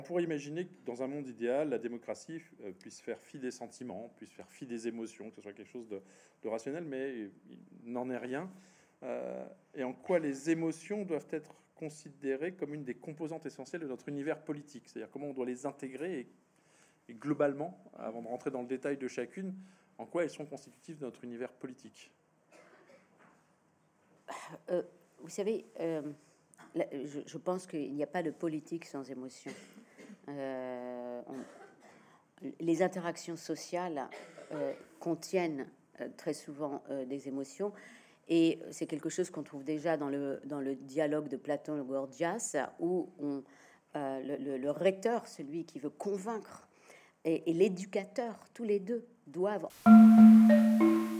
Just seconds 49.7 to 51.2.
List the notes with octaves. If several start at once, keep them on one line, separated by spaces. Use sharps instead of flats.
A3
A3
D5
E4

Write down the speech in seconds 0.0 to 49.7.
on pourrait imaginer que dans un monde idéal, la démocratie euh, puisse faire fi des sentiments, puisse faire fi des émotions, que ce soit quelque chose de, de rationnel, mais il n'en est rien. et en quoi les émotions doivent être considérées comme une des composantes essentielles de notre univers politique, c'est-à-dire comment on doit les intégrer et et globalement, avant de rentrer dans le détail de chacune, en quoi elles sont constitutives de notre univers politique? Euh, Vous savez, euh, je, pense qu'il n'y a pas de politique sans émotion. Euh, les interactions sociales contiennent très souvent des émotions. Et c'est quelque chose qu'on trouve déjà dans le, le dialogue de Platon et Gorgias, où on, le, le, recteur, celui qui veut convaincre et, l'éducateur, tous les deux, doivent